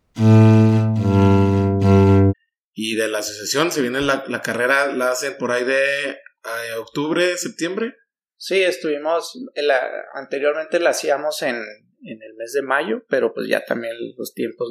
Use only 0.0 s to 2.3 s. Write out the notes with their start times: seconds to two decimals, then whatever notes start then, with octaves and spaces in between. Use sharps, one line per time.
0.19 A2
1.01 G2
1.82 G2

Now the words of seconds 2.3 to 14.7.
y de la asociación. Se viene la, la carrera, la hacen por ahí de eh, octubre, septiembre. Sí, estuvimos, la, anteriormente la hacíamos en, en el mes de mayo, pero pues ya también los tiempos